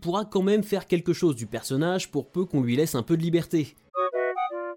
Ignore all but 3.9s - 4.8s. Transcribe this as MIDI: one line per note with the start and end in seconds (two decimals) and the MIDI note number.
3.96 4.07 66
3.96 4.07 73
3.96 4.07 85
3.96 4.07 87
4.12 4.31 66
4.12 4.31 71
4.12 4.31 75
4.12 4.31 76
4.36 4.46 78
4.36 4.46 79
4.36 4.46 87
4.50 4.70 65
4.50 4.70 74